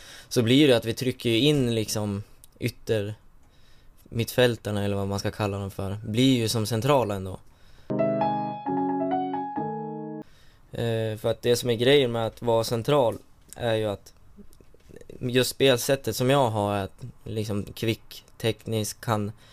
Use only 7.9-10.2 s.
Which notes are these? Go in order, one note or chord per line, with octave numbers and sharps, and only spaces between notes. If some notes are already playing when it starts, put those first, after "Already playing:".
Already playing: C3 D#3 G#3
E5
G#5
C#3 F#3 C#4 G#5
G#5
G#5
E5
F#5
G#5
D#3 A3 D#4 G#5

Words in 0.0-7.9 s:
Så blir det att vi trycker in liksom ytter mittfältarna eller vad man ska kalla dem för. Blir ju som centrala ändå.